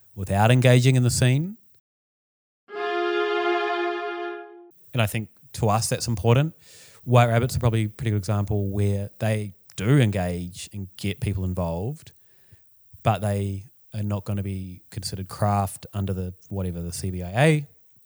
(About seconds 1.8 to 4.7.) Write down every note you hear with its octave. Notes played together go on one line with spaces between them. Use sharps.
F4 G#4